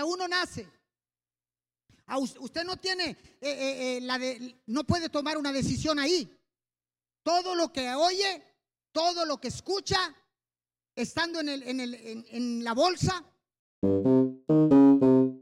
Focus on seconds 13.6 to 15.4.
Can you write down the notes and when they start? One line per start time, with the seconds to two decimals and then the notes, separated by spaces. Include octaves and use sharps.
13.83 G2
14.05 C3
14.49 D#3
14.71 C#3
15.01 C3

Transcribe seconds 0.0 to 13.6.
A uno nace usted no tiene, eh, eh, eh, la de, no puede tomar una decisión ahí. Todo lo que oye, todo lo que escucha, estando en, el, en, el, en, la bolsa